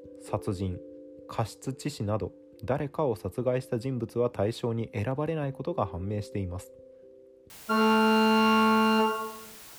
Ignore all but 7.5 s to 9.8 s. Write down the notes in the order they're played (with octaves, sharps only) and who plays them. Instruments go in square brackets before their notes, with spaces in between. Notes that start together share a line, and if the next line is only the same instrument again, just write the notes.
[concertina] A3 F6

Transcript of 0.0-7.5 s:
殺人過失致死など誰かを殺害した人物は対象に選ばれないことが判明しています。